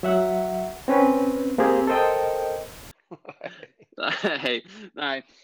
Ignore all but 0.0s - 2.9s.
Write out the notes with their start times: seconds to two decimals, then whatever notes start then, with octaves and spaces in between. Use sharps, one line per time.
0.03 F#3 E5 F#5
0.88 C4 C#4 B4
1.58 A#3 C4 G4 G#4
1.87 A4 A#4 C5 D#5 G5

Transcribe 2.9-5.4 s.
nej, nej,